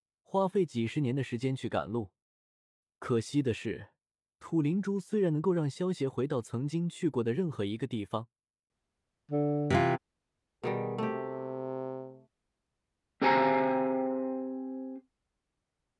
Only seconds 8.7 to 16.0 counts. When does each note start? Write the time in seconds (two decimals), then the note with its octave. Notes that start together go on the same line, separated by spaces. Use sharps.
9.31 D3
9.70 C3 E3 F4
10.63 B2 D#3 G3 G#4
10.98 C3 A3 G4
13.22 C4 G4 G#4 C5 G#5 A#5